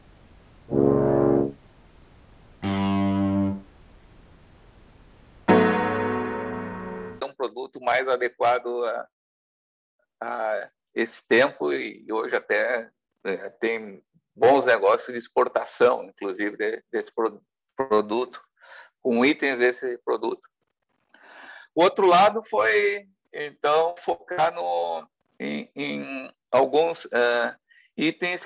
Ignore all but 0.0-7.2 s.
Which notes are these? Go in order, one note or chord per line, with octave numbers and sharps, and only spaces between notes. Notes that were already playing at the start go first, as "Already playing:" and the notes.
C#2 A#2
G2
G#2 F#3 A3 B3